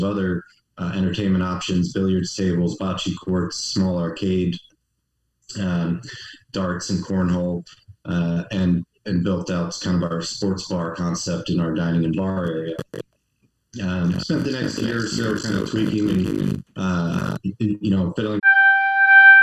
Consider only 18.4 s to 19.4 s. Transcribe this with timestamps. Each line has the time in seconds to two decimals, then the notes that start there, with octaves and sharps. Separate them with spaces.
18.44 G5
19.05 G5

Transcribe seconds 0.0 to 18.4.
other uh, entertainment options, billiards tables, bocce courts, small arcade, um, darts, and cornhole, and and built out kind of our sports bar concept in our dining and bar area. Um, spent the next year or so kind of tweaking and uh, you know fiddling